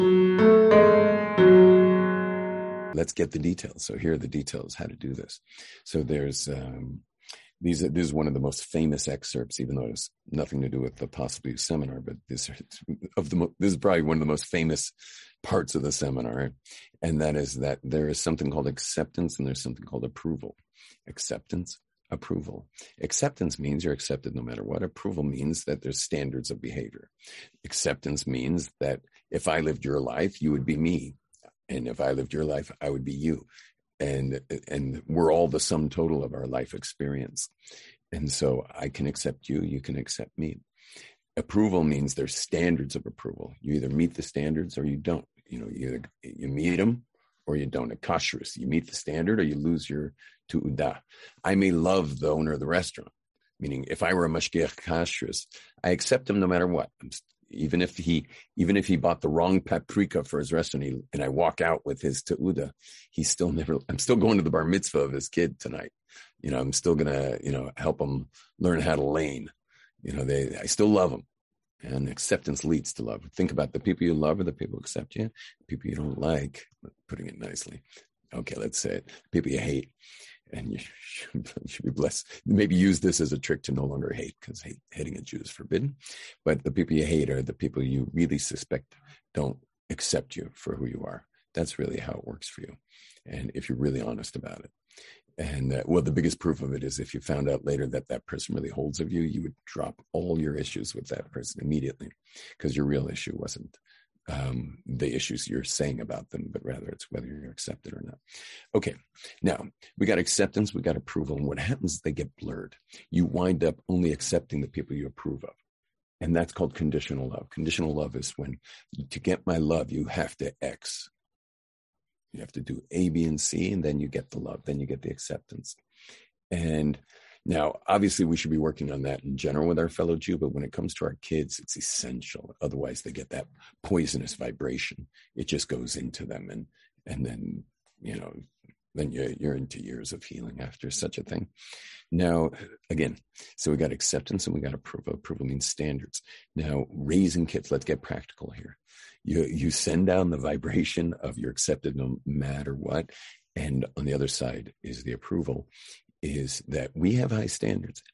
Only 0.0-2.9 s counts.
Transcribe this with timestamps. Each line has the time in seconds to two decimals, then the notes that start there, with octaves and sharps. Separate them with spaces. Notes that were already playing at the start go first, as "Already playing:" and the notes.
Already playing: F#3
0.38 A3
0.71 G#3
1.38 F#3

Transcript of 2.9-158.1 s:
Let's get the details. So here are the details how to do this. So there's um, these. This is one of the most famous excerpts, even though it's nothing to do with the possibly seminar. But this of the this is probably one of the most famous parts of the seminar, and that is that there is something called acceptance and there's something called approval. Acceptance, approval. Acceptance means you're accepted no matter what. Approval means that there's standards of behavior. Acceptance means that if I lived your life, you would be me and if I lived your life, I would be you. And and we're all the sum total of our life experience. And so I can accept you, you can accept me. Approval means there's standards of approval. You either meet the standards or you don't. You know, you either you meet them or you don't. A kashrus, you meet the standard or you lose your tu'udah. I may love the owner of the restaurant, meaning if I were a mashgiach kashrus, I accept him no matter what. I'm, even if he even if he bought the wrong paprika for his restaurant he, and i walk out with his teuda he's still never i'm still going to the bar mitzvah of his kid tonight. You know i'm still gonna you know help him learn how to lein you know they i still love him. And acceptance leads to love. Think about the people you love or the people who accept you. People you don't like putting it nicely. Okay let's say it. People you hate and you should, should, be blessed. Maybe use this as a trick to no longer hate, because hate, hating a Jew is forbidden. But the people you hate are the people you really suspect don't accept you for who you are, That's really how it works for you. And if you're really honest about it. And uh, well, the biggest proof of it is if you found out later that that person really holds of you, you would drop all your issues with that person immediately because your real issue wasn't um, the issues you're saying about them, but rather it's whether you're accepted or not. Okay, now we got acceptance, we got approval, and what happens is they get blurred. You wind up only accepting the people you approve of. And that's called conditional love. Conditional love is when to get my love, you have to X. You have to do A, B, and C, and then you get the love, then you get the acceptance. And now, obviously, we should be working on that in general with our fellow Jew, but when it comes to our kids, it's essential. Otherwise, they get that poisonous vibration. It just goes into them, and and then you know, then you're, you're into years of healing after such a thing. Now, again, so we got acceptance and we got approval. Approval means standards. Now, raising kids, let's get practical here. You you send down the vibration of you're accepted no matter what, and on the other side is the approval is that we have high standards.